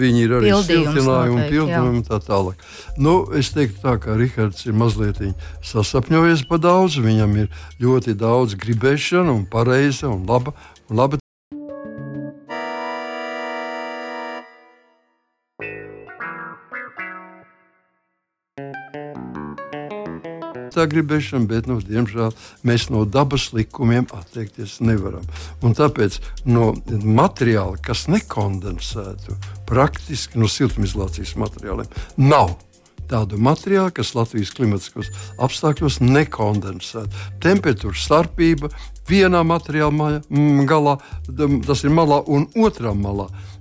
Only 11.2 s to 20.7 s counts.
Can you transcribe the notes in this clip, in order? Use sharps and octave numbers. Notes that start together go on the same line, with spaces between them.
D4
C#5
A3
C#3
D4
B3 E4 A#4 D5 A#5 B5
G#1 F#4 B4 A5
F#4 F5
E3 F#3 A#3
B3 C#4 C5
F#3 E4 F5
C#3
G5
D3
B1
D2
C#5
D3
G#3
E2
E3
E4
B2